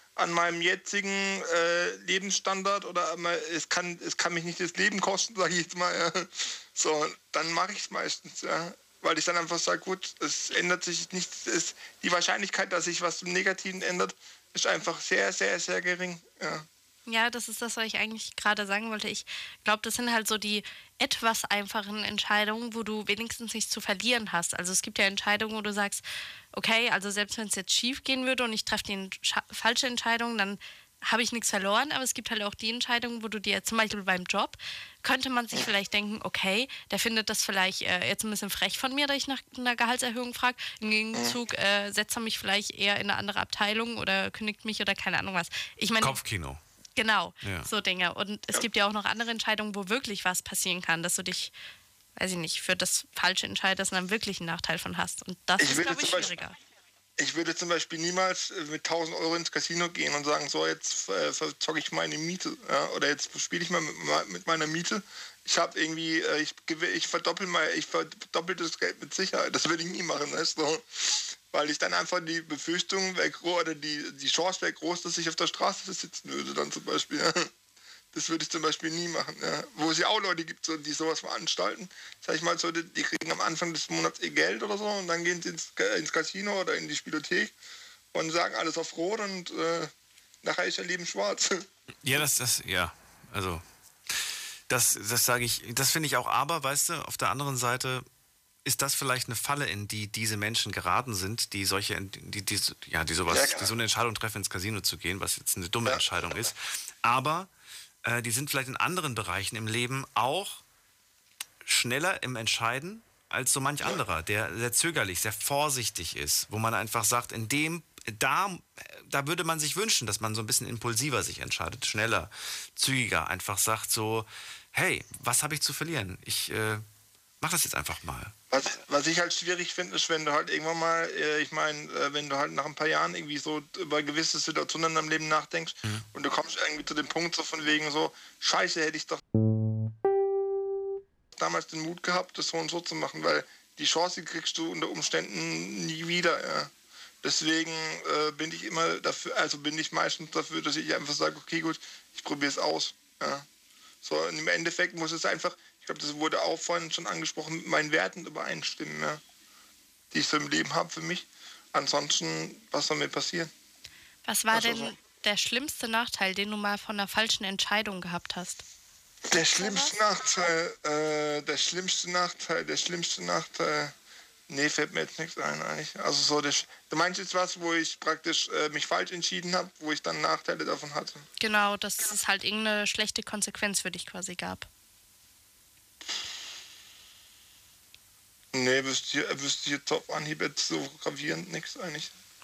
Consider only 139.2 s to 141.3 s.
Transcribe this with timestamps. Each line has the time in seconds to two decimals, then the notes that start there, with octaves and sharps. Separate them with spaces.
139.35 A2
140.05 G4